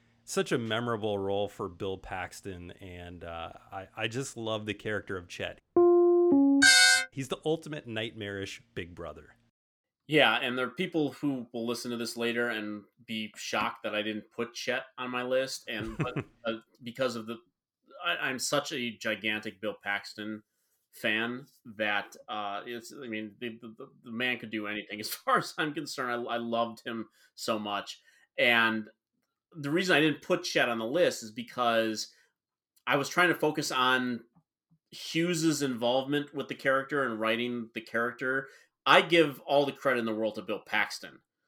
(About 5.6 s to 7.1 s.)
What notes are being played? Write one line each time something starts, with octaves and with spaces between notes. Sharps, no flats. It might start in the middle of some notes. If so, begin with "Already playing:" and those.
F4
C#4
C4 C5 F#5 G6